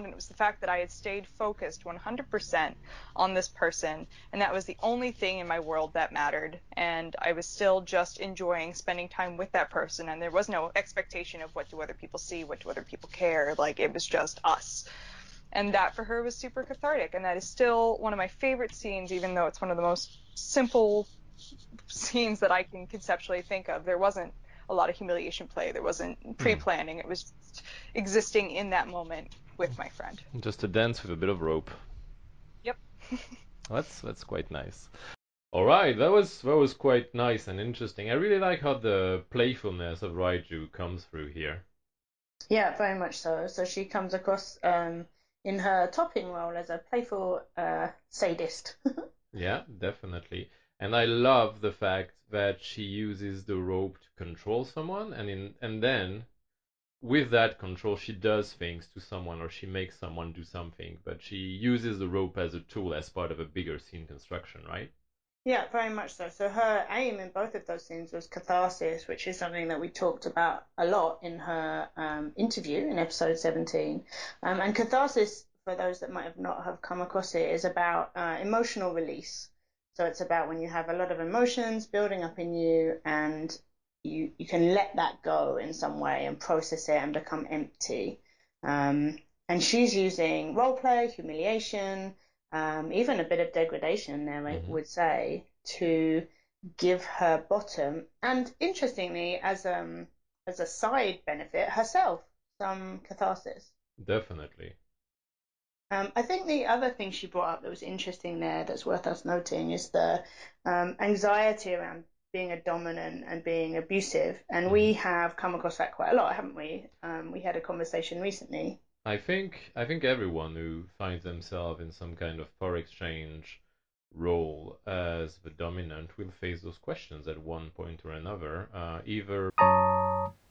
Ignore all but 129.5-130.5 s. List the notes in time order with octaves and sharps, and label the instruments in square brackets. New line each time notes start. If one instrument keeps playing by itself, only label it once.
[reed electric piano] F#2 C#5 A5 A#5 D#6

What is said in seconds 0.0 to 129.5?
And it was the fact that I had stayed focused 100% on this person. And that was the only thing in my world that mattered. And I was still just enjoying spending time with that person. And there was no expectation of what do other people see, what do other people care. Like it was just us. And that for her was super cathartic. And that is still one of my favorite scenes, even though it's one of the most simple scenes that I can conceptually think of. There wasn't a lot of humiliation play. There wasn't pre-planning. It was just existing in that moment with my friend. Just a dance with a bit of rope. Yep. That's that's quite nice. All right, that was that was quite nice and interesting. I really like how the playfulness of Raiju comes through here. Yeah, very much so. So she comes across um, in her topping role as a playful uh, sadist. Yeah, definitely. And I love the fact that she uses the rope to control someone, and in and then with that control, she does things to someone or she makes someone do something. But she uses the rope as a tool as part of a bigger scene construction, right? Yeah, very much so. So her aim in both of those scenes was catharsis, which is something that we talked about a lot in her um, interview in episode 17. Um, and catharsis, for those that might have not have come across it, is about uh, emotional release. So it's about when you have a lot of emotions building up in you and you you can let that go in some way and process it and become empty. Um, and she's using role play, humiliation, um, even a bit of degradation there, I Mhm. would say, to give her bottom, and interestingly, as um as a side benefit, herself some catharsis. Definitely. Um, I think the other thing she brought up that was interesting there, that's worth us noting, is the um, anxiety around being a dominant and being abusive, and we have come across that quite a lot, haven't we? Um, we had a conversation recently. I think I think everyone who finds themselves in some kind of power exchange role as the dominant will face those questions at one point or another, uh, either